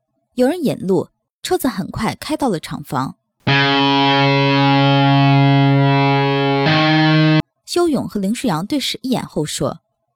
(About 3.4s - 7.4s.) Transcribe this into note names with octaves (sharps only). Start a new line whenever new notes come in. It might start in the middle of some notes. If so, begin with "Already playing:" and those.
C#3
D#3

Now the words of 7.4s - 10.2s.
修勇和林舒扬对视一眼后说